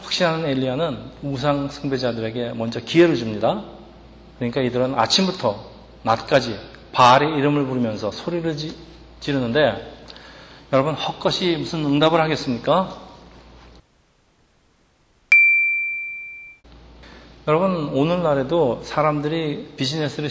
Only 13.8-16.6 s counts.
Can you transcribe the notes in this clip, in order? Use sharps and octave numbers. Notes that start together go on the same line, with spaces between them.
D7